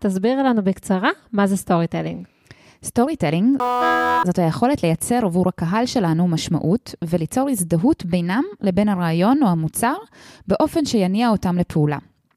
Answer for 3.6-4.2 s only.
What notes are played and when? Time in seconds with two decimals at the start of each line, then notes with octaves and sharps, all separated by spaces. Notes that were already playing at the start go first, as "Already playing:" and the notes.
Already playing: B3
3.81 E4